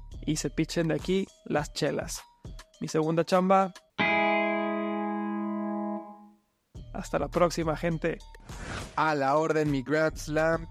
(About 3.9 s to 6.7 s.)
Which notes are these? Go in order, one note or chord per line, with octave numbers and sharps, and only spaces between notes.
G#3 E4 G#4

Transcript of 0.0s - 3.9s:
y se pichen de aquí las chelas. Mi segunda chamba,